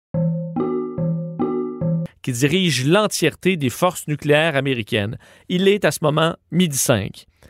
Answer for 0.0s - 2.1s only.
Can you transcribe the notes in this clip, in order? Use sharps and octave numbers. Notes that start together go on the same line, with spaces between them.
E3
B3 F#4
E3
B3 F#4
E3